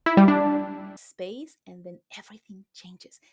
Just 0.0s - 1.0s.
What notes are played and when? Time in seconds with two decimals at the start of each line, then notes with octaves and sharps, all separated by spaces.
0.06 E4
0.17 G3
0.28 D4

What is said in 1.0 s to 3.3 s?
space and then everything changes.